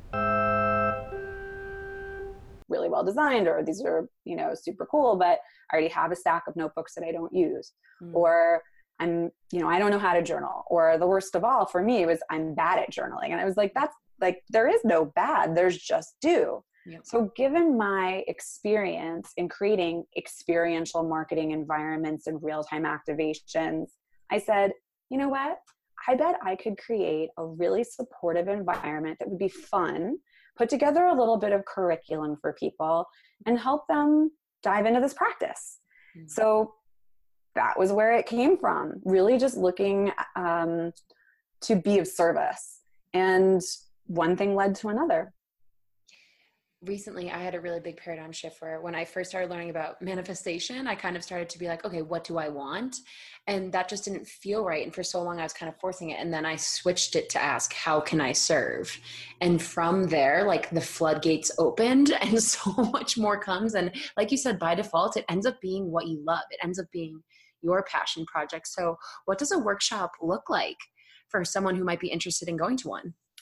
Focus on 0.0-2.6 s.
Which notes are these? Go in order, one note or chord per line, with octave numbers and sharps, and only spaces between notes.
G#2 C5 E5 G5 E6
G4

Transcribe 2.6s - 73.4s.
really well designed or these are you know super cool but i already have a stack of notebooks that i don't use. Mm. or i'm you know i don't know how to journal. Or the worst of all for me was i'm bad at journaling. And i was like that's like there is no bad. There's just do Yep. So, given my experience in creating experiential marketing environments and real time activations, I said, you know what? I bet I could create a really supportive environment that would be fun, put together a little bit of curriculum for people, and help them dive into this practice. Mm-hmm. So, that was where it came from. Really, just looking um, to be of service. And one thing led to another recently I had a really big paradigm shift where when I first started learning about manifestation, I kind of started to be like, okay, what do I want? And that just didn't feel right. And for so long, I was kind of forcing it. And then I switched it to ask, how can I serve? And from there, like the floodgates opened and so much more comes. And like you said, by default, it ends up being what you love, it ends up being your passion project. So, what does a workshop look like for someone who might be interested in going to one?